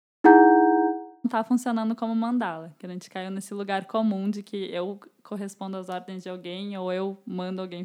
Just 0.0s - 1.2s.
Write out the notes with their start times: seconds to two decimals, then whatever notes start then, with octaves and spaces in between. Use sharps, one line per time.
0.24 D#4 E4 G#4 F#5 A#5 G6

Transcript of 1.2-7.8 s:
está funcionando como mandala, que a gente caiu nesse lugar comum de que eu correspondo às ordens de alguém ou eu mando alguém